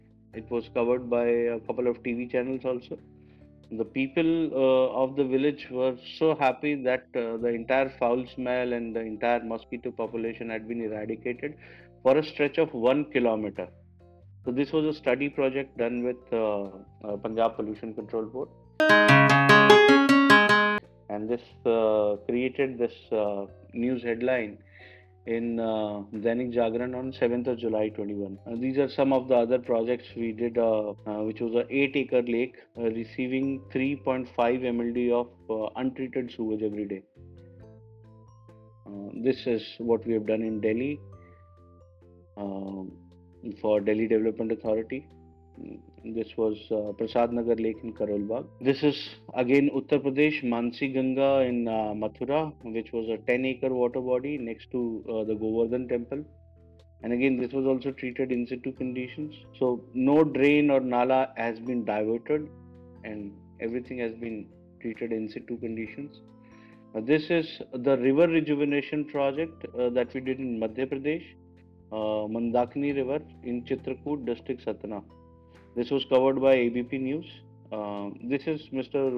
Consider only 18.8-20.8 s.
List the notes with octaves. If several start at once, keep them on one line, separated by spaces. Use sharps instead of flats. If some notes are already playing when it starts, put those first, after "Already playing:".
Already playing: D#4
G#3
C#3
C#3
G#3
G#4
C#4
C#4
G#3
G#3